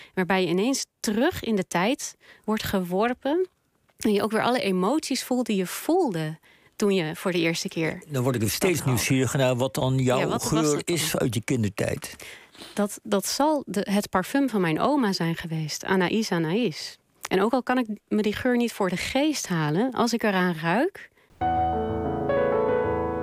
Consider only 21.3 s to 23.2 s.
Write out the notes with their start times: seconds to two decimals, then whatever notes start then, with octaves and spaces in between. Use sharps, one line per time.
21.41 E2 F#5
21.57 E2
21.73 A3
21.89 E2
22.05 C#3
22.21 C#3
22.29 C#5
22.36 A3 B4
22.52 A3 A4
22.68 C#3 B4
22.84 E2 B4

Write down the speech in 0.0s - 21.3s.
Waarbij je ineens terug in de tijd wordt geworpen en je ook weer alle emoties voelt die je voelde toen je voor de eerste keer. Dan word ik steeds nieuwsgieriger naar wat dan jouw geur is uit je kindertijd. Dat, dat zal de, het parfum van mijn oma zijn geweest, Anaïs Anaïs. En ook al kan ik me die geur niet voor de geest halen, als ik eraan ruik,